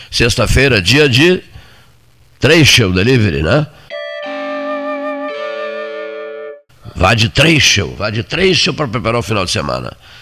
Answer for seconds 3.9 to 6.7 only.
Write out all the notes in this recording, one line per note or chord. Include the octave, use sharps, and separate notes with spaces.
D5 E5
C#4 G5
A4 C#5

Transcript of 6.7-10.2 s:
Vá de Trecho, vá de Trecho para preparar o final de semana.